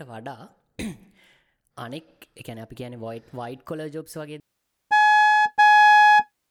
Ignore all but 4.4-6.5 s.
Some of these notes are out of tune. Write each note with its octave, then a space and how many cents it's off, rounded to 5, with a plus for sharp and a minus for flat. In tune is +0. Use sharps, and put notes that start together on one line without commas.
G#5 +30
G#5 +20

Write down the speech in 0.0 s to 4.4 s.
වඩා අනෙක් එකන අපි කියන වයිට වයිට කොල ජොබ්ස් වගේ